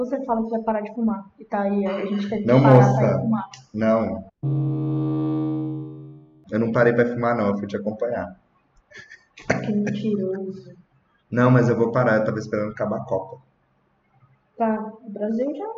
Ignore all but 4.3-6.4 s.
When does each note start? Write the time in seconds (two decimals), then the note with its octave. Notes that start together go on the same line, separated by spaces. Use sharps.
4.43 D#2 C#3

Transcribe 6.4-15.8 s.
eu não parei pra fumar, não, eu fui te acompanhar. Que mentiroso. Não, mas eu vou parar, eu tava esperando acabar a Copa. Tá, o Brasil já